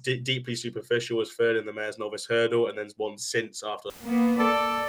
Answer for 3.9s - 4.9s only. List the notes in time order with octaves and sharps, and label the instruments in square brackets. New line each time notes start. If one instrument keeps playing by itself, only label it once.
[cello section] A#3 B3
[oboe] A4 [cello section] D5